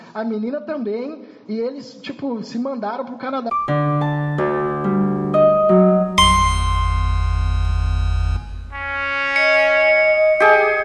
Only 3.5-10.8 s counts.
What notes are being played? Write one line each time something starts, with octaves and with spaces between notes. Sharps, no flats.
D6
D3
A5
D2
G3
D#5
F#3
G1 E2 C6
C#4
D#5 C#7
G4 G#4